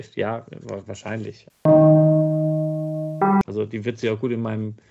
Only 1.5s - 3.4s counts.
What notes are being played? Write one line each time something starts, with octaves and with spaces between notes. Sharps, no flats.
D#3
G3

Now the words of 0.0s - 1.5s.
ja, wahrscheinlich.